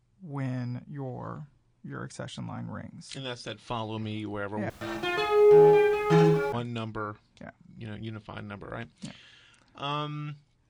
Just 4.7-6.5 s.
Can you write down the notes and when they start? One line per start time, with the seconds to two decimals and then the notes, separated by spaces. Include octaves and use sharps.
4.81 G#2
5.03 F4
5.17 G#4
5.51 D#2
5.73 G4
5.93 G#4
6.10 D#3
6.35 C#4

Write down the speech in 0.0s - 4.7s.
when your your accession line rings. And that's that follow me wherever Yeah.